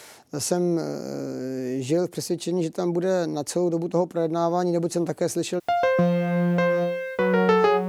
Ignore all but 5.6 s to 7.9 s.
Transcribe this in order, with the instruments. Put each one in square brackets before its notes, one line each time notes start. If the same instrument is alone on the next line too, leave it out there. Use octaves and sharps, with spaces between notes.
[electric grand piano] F5
C5
[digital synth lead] F3
[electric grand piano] C5
[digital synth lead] F#3 [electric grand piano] B4
[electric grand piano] A#4
A4
G#4